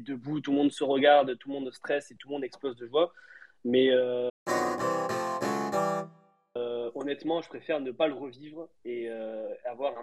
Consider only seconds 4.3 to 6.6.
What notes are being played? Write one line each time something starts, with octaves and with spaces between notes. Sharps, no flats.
F2 D3 F#3 B3 D#4
C2 C3 E3
C3 F3 A3
C#2 C#3 F#3 A3
E3 G3